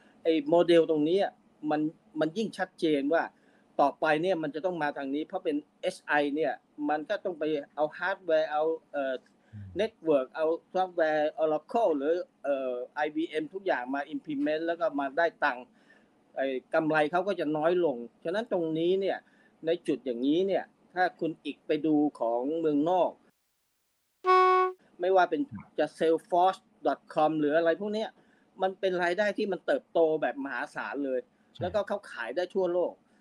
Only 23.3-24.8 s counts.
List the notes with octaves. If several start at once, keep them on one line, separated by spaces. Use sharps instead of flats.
F#4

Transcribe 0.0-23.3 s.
ไอ้โมเดลตรงนี้อะมันมันยิ่งชัดเจนว่าต่อไปเนี่ยมันจะต้องมาทางนี้เพราะเป็น SI เนี่ย มันก็ต้องไปเอาฮาร์ดแวร์เอาเอ่อ network เอาซอฟต์แวร์ Oracle หรือ เอ่อ IBM ทุกอย่างมา implement แล้วก็มาได้ตังค์ ไอ้กำไรเขาก็จะน้อยลง ฉะนั้นตรงนี้เนี่ยในจุดอย่างนี้เนี่ยถ้าคุณอีกไปดูของเมืองนอก